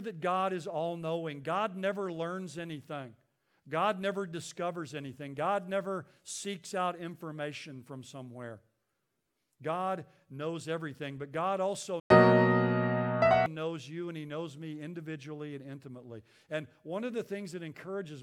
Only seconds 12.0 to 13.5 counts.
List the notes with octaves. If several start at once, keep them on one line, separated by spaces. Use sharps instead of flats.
B2 F#3 A#3 D#5
E5
F#5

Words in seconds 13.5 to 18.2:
knows you and He knows me individually and intimately. And one of the things that encourages